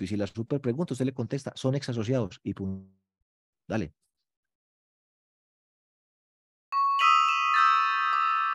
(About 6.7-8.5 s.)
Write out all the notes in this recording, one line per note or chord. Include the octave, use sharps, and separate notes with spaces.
C#6
D#6 E6 B6 D#7 F7 F#7
E7
E6 G6 A6
D6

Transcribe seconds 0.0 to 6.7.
Y si la super pregunta, usted le contesta, son ex asociados y pum. Dale.